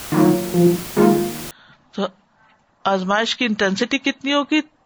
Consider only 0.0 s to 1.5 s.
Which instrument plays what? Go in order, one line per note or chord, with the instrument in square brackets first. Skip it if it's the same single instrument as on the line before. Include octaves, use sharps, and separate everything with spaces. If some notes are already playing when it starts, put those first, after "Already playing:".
[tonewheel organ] D#3 [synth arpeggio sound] F#3 A#3 F4
[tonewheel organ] F3
[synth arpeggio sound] D#3 A#3 F4 [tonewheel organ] G#3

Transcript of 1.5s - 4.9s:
تو آزمائش کی انٹینسٹی کتنی ہوگی؟